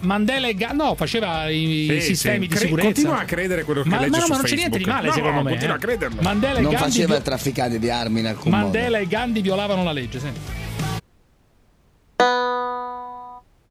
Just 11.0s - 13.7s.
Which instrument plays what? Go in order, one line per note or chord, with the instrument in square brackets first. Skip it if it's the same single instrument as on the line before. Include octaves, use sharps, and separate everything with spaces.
[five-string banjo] B3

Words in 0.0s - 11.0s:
Mandela e Gandhi, no, faceva i sistemi di sicurezza. continua a credere quello che legge ma no, su ma non c'è niente di Facebook. male, secondo me. Continua eh. a crederlo. Mandela e non Gandhi faceva vi- il trafficante di armi in alcun modo. Mandela e Gandhi violavano la legge, sì.